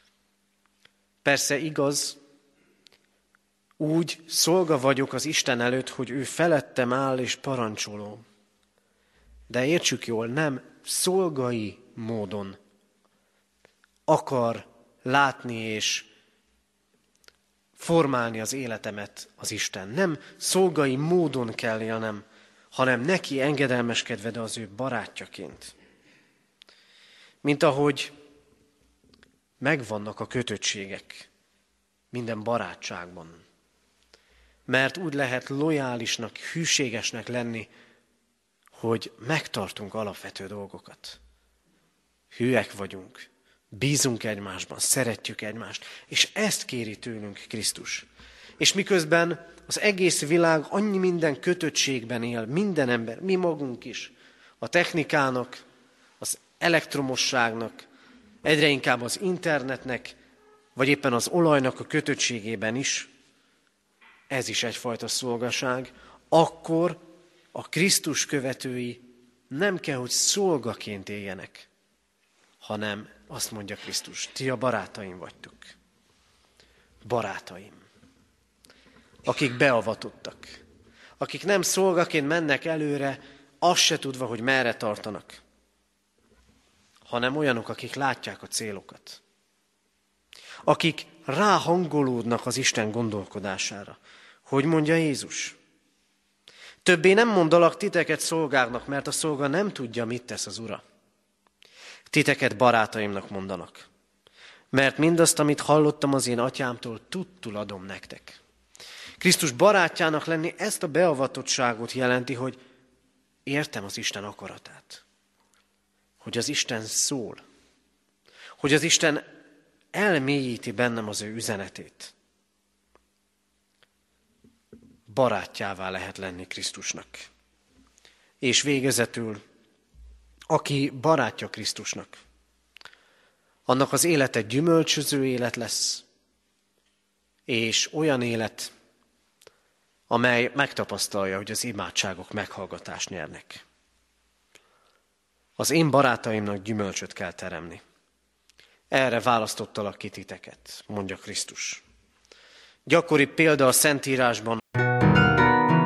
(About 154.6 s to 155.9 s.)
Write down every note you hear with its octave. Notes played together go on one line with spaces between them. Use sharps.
B2 F#4
G1 D#2
F5 F#5 F6 D#7
B3 F#4 D5 A#5 B5
C#3 E3 C#4